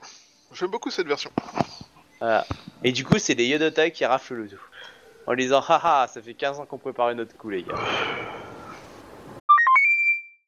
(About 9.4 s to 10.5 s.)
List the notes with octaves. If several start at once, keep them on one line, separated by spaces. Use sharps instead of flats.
D6
A#6
C6
C#7
D7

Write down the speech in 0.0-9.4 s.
J'aime beaucoup cette version. Voilà. Et du coup, c'est les Yodotai qui raflent le tout. En disant, haha, ça fait 15 ans qu'on prépare notre coup, les gars.